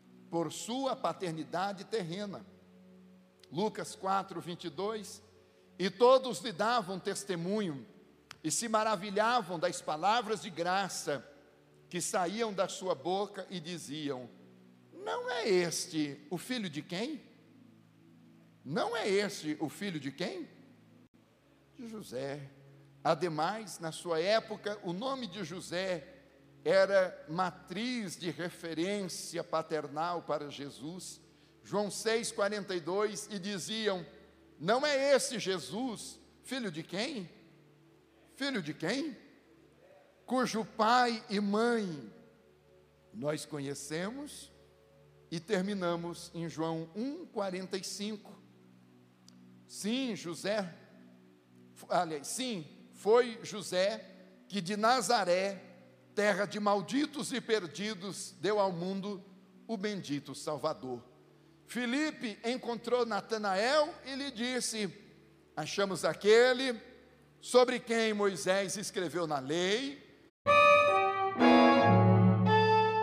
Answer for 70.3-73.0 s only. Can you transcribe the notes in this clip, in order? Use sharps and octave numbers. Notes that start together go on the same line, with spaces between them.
D5 D#6
G4
B3 E4 A#4 C#5 F5 G#5
A2 F#3
A4 A5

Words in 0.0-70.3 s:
por sua paternidade terrena. Lucas 4, 22. E todos lhe davam testemunho e se maravilhavam das palavras de graça que saíam da sua boca e diziam: Não é este o filho de quem? Não é este o filho de quem? De José. Ademais, na sua época, o nome de José era matriz de referência paternal para Jesus. João 6,42, e diziam: Não é esse Jesus, filho de quem? Filho de quem? Cujo pai e mãe nós conhecemos, e terminamos em João 1,45. Sim, José, aliás, sim, foi José que de Nazaré terra de malditos e perdidos, deu ao mundo o bendito Salvador. Filipe encontrou Natanael e lhe disse: Achamos aquele sobre quem Moisés escreveu na lei,